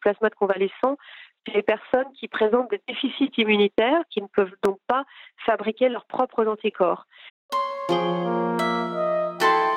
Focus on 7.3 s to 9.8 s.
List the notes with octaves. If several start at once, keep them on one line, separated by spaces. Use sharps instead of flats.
C#5 C6
F3 G#4 G5
A#3
E5
D#5
E4 F#4 A4 G5 A5 C6